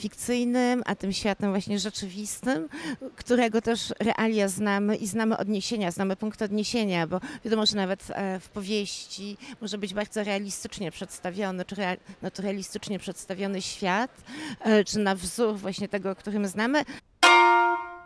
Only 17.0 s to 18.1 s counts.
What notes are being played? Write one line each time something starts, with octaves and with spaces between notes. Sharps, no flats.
F4 A#5 C#6 D6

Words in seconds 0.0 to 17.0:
fikcyjnym, a tym światem właśnie rzeczywistym, którego też realia znamy i znamy odniesienia, znamy punkt odniesienia, bo wiadomo, że nawet e, w powieści może być bardzo realistycznie przedstawiony, czy realistycznie przedstawiony świat, e, czy na wzór właśnie tego, którym znamy,